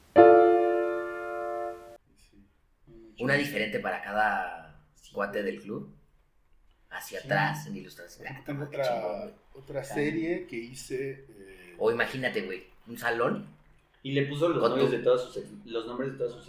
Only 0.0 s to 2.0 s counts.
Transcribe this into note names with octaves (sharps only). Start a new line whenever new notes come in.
F4 A4 D5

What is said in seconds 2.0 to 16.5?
sí. Muy Una diferente para cada cuate del club. Hacia Sí. atrás, en ilustración. Ah, Tengo chingón, otra, otra serie que hice. eh, O imagínate, güey, un salón Y le puso los nombres tu- de todas sus ex- los nombres de todas sus